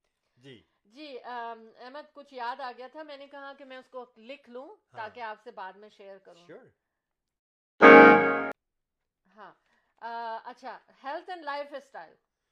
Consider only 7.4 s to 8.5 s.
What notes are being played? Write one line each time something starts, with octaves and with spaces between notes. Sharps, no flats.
G#2 D#3 F#3 A#3 C#4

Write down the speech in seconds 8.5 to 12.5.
ہاں اچھا ہیلتھ اینڈ لائف اسٹائل